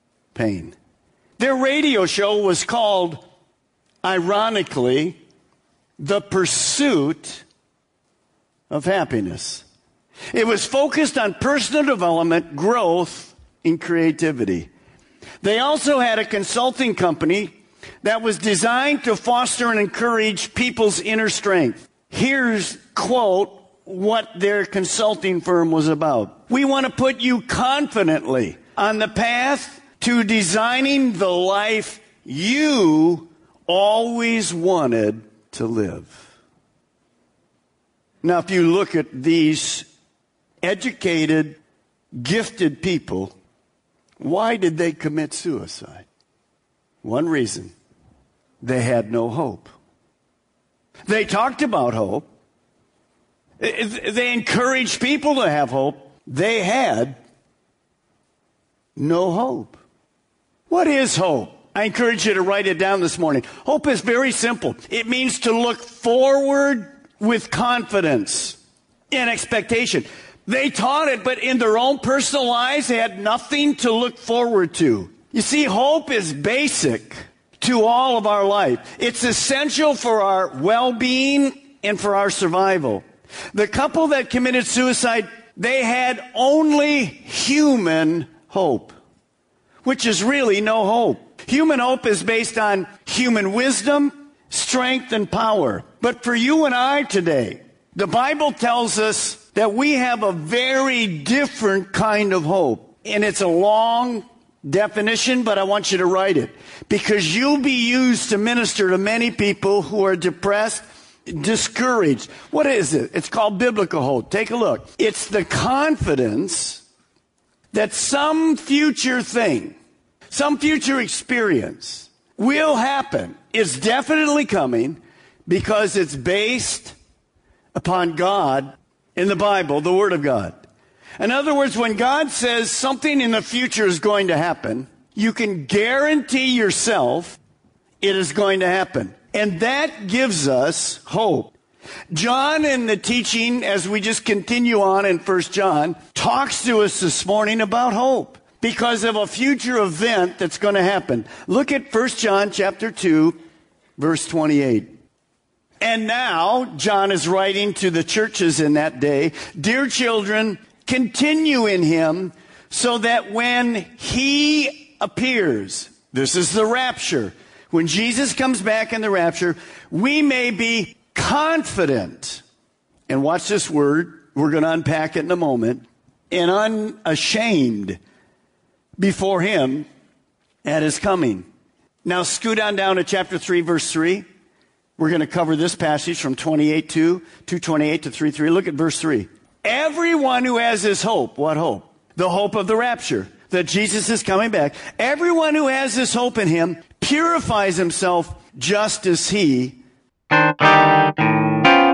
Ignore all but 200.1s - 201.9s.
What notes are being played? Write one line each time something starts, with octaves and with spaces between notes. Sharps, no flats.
D#3 D4 C5
D3 D#3 G3 D4 D#4 G4
A2 D#3
B3 C#4 F4 C5 G5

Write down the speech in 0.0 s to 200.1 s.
pain. Their radio show was called, ironically, The Pursuit of Happiness. It was focused on personal development, growth, and creativity. They also had a consulting company that was designed to foster and encourage people's inner strength. Here's quote what their consulting firm was about. We want to put you confidently on the path to designing the life you always wanted to live. Now, if you look at these educated, gifted people, why did they commit suicide? One reason they had no hope. They talked about hope. They encouraged people to have hope. They had no hope. What is hope? I encourage you to write it down this morning. Hope is very simple. It means to look forward with confidence and expectation. They taught it, but in their own personal lives, they had nothing to look forward to. You see, hope is basic to all of our life. It's essential for our well-being and for our survival. The couple that committed suicide, they had only human hope, which is really no hope. Human hope is based on human wisdom, strength, and power. But for you and I today, the Bible tells us that we have a very different kind of hope. And it's a long definition, but I want you to write it. Because you'll be used to minister to many people who are depressed, discouraged. What is it? It's called biblical hope. Take a look. It's the confidence that some future thing, some future experience, will happen. It's definitely coming because it's based upon God in the Bible, the Word of God. In other words, when God says something in the future is going to happen, you can guarantee yourself it is going to happen. And that gives us hope. John in the teaching, as we just continue on in 1 John, talks to us this morning about hope because of a future event that's going to happen. Look at 1 John chapter 2, verse 28. And now, John is writing to the churches in that day, Dear children, continue in him so that when he appears, this is the rapture, when Jesus comes back in the rapture, we may be confident. And watch this word, we're going to unpack it in a moment, and unashamed before him at his coming. Now scoot on down to chapter 3, verse 3. We're going to cover this passage from 28 to 228 to 3 3. Look at verse 3. Everyone who has this hope, what hope? The hope of the rapture, that Jesus is coming back. Everyone who has this hope in him purifies himself just as he